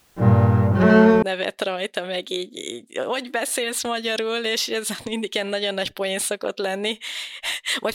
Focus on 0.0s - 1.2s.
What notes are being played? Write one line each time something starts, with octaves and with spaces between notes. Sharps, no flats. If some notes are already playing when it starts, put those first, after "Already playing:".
G2 A#2
F#3 A3